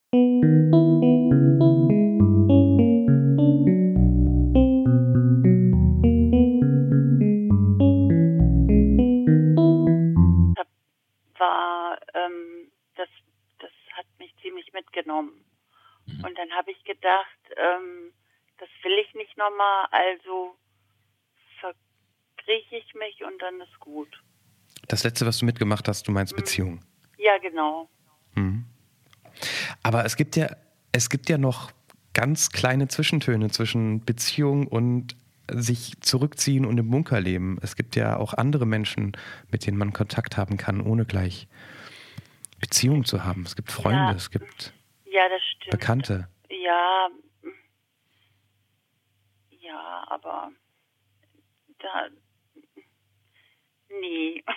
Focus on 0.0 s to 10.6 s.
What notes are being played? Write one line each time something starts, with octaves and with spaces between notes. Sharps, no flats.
B3
D#3
E4
B3
C#3
E4
G#3
G2
C#4
A#3
C#3
D4
F#3
B1
B1
C4
B2
B2
F#3
D#2
A#3
B3
C#3
C#3
G#3
G2
C#4
E3
B1
G#3
B3
D#3
E4
E3
F2